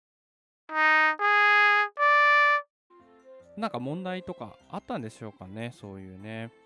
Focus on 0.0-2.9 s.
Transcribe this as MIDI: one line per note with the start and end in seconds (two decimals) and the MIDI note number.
0.72 1.10 63
1.21 1.83 68
2.00 2.56 74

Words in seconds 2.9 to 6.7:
なんか問題とかあったんでしょうかね、そういうね。